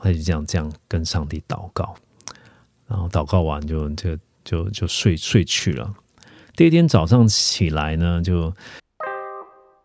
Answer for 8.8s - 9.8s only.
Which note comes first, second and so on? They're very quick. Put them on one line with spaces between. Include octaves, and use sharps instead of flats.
D#5 C5 G4